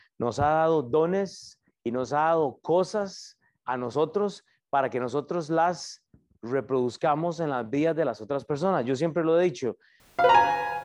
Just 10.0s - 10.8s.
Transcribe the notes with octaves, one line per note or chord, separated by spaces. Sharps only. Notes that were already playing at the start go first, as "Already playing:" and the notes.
F5
B4
A#5
G#5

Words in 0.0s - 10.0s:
nos ha dado dones y nos ha dado cosas a nosotros para que nosotros las reproduzcamos en las vidas de las otras personas. Yo siempre lo he dicho,